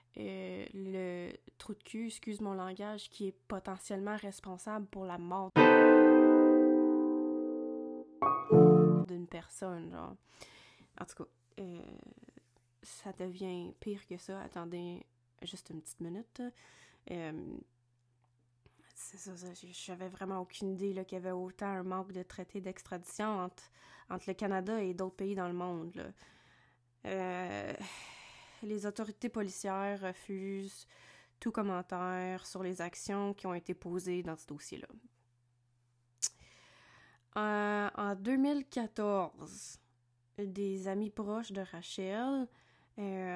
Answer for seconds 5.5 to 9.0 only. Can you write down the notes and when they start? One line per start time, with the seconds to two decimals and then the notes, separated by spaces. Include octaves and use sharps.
5.56 B3 D#4 G4 A4 B4 C5
8.22 C#6 D#6
8.50 D3 F3 A3 A4